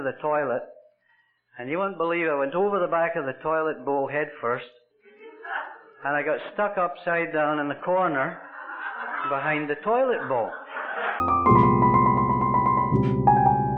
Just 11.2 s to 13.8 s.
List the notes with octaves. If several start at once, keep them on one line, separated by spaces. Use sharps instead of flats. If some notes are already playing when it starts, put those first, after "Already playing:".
Already playing: F2 D#6
D6
C2 A#2 F3 G#3 B3 C6
B5
C6
B5
C6
B5
C6
B5
C6
B5
C6
B5
C#2 B2 G3 C4
G#5
G5
G#5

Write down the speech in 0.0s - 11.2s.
the toilet. And you won't believe. I went over the back of the toilet bowl head first. And I got stuck upside down in the corner behind the toilet bowl